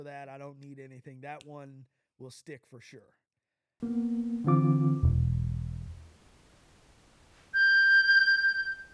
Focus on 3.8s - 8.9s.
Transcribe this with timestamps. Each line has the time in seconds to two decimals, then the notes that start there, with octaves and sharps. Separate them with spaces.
3.83 A#3 B3
4.44 D3 E3 C4 F4 D6
5.03 E1
7.54 G6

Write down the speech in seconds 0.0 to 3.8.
that. I don't need anything. That one will stick for sure.